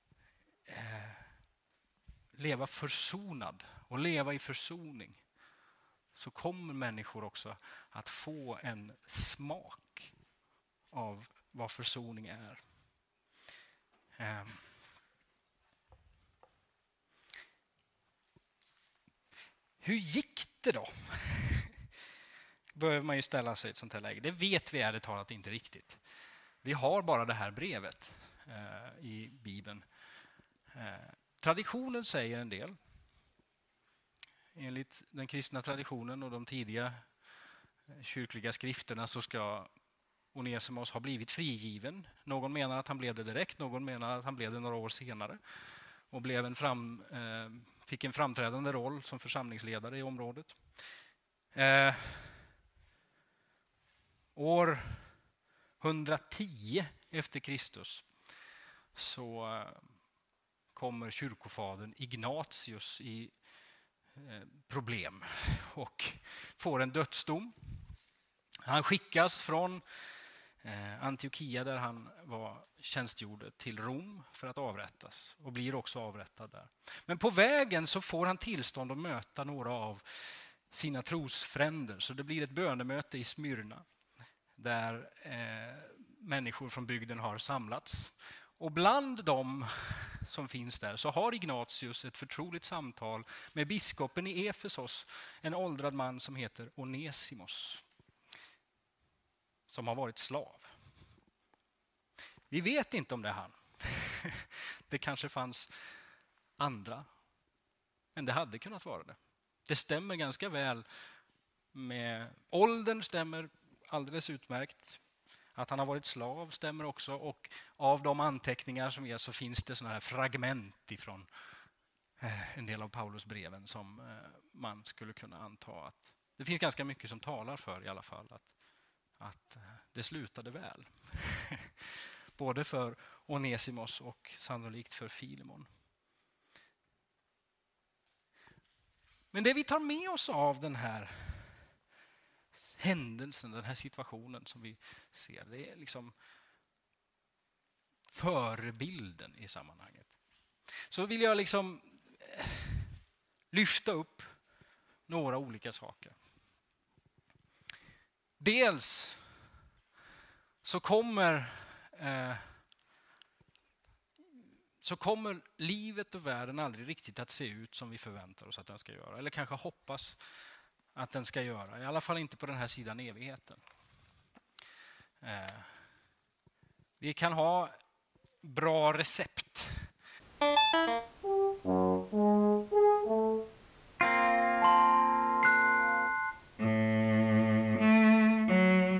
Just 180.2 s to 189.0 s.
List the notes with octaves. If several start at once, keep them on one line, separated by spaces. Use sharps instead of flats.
D4
A5
E4
A#3
G4
F#2
G#3
G#4
A3
A#3 C4 F4
A5 C6
F#6 C7
A2
A3
F#3